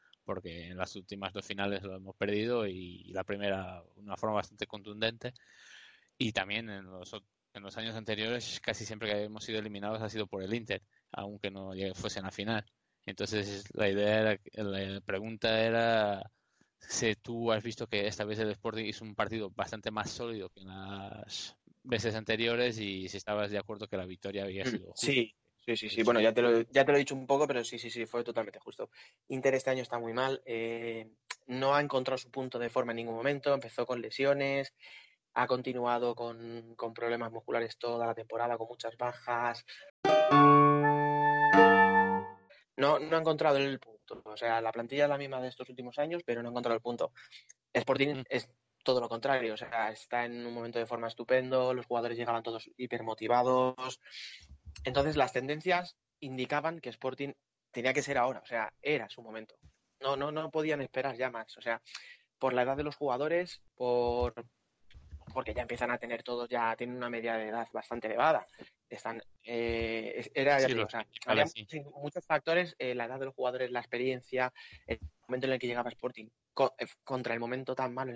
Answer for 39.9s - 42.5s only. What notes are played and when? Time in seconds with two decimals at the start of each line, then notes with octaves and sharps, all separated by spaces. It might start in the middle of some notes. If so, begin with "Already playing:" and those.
40.05 G4 D#5
40.31 D3 C#6
40.83 A5
41.53 G2 A#4